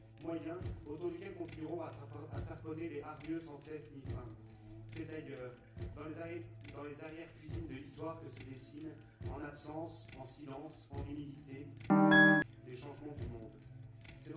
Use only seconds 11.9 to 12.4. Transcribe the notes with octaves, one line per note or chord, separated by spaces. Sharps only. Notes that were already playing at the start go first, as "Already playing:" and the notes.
Already playing: D#3 G3 D4
G#6